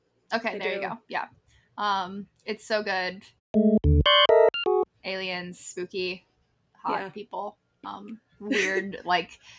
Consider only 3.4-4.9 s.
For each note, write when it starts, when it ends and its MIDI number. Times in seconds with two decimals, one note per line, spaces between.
3.54 3.77 56
3.54 3.77 57
3.84 4.01 39
3.84 4.01 50
4.06 4.25 74
4.06 4.25 84
4.06 4.25 85
4.06 4.25 90
4.06 4.25 91
4.29 4.48 69
4.29 4.48 70
4.29 4.48 75
4.29 4.48 76
4.54 4.63 89
4.66 4.83 66
4.66 4.83 68